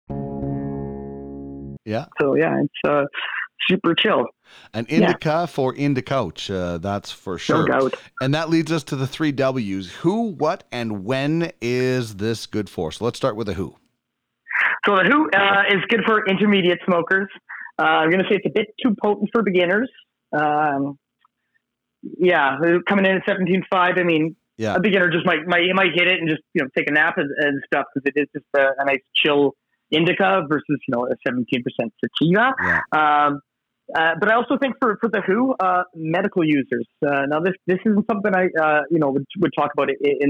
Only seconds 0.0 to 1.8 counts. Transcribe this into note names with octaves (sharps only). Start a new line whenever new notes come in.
C#2 C#3
C#2 C#3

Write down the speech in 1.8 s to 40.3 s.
Yeah. So yeah, it's uh, super chill. An Yeah. indica for indicoach, uh, that's for sure. doubt. And that leads us to the three W's. Who, what, and when is this good for? So let's start with the who. So the Who uh, is good for intermediate smokers. Uh, I'm going to say it's a bit too potent for beginners. Um, yeah, coming in at 17.5. I mean, Yeah. a beginner just might might might hit it and just you know take a nap and, and stuff because it is just a, a nice chill indica versus you know a 17% sativa. Um, uh, but I also think for, for the WHO, uh, medical users. Uh, now this this isn't something I uh, you know would, would talk about in